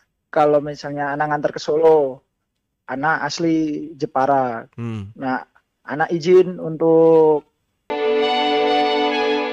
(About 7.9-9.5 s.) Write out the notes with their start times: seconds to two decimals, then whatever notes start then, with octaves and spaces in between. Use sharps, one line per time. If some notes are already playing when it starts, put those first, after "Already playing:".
Already playing: B3 D4 A4
8.19 F#5
8.65 F#5
9.10 G#5